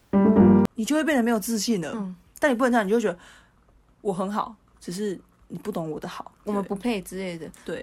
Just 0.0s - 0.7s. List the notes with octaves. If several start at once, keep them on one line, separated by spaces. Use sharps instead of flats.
G3
A3
G2 F3 G3 A#3